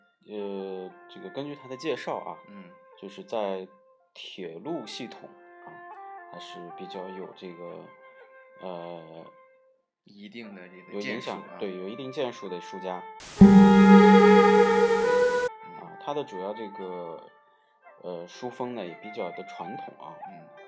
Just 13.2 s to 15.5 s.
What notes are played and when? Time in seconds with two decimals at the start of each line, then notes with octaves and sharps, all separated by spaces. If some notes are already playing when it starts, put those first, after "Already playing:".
13.41 G3 G#4 A#4
15.03 B4